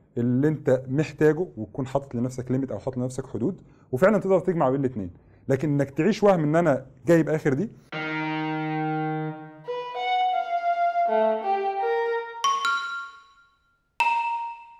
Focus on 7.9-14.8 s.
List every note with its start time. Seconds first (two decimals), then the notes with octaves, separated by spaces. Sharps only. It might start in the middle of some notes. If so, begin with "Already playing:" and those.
7.94 D#3
9.65 B4
9.97 F#5
10.33 F5
11.08 A3
11.44 G4
11.80 A#4
12.44 C#6
12.65 F6
14.00 A#5